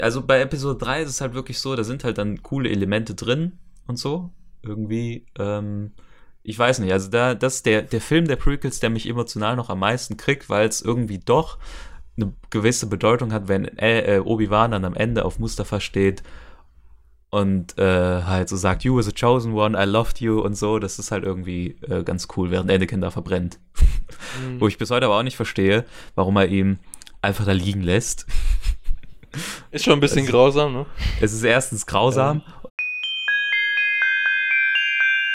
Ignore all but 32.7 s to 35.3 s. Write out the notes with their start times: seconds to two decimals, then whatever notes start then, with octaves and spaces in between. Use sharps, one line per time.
32.79 D#7
33.03 G7
33.28 G#6
33.53 C7
33.77 D#7
34.02 G6
34.26 G6
34.51 D7
34.75 F7
35.00 G6